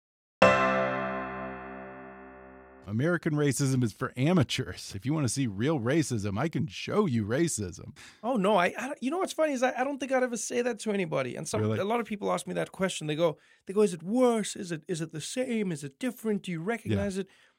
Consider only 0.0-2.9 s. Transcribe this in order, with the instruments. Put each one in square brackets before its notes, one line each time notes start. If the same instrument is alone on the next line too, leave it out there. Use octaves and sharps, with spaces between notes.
[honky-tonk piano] C2 C5 D5 E5 E7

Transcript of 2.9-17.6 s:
American racism is for amateurs. If you want to see real racism, I can show you racism. Oh no, I, I you know what's funny is I, I don't think I'd ever say that to anybody. And some Really? a lot of people ask me that question. They go, they go, is it worse? Is it is it the same? Is it different? Do you recognize it?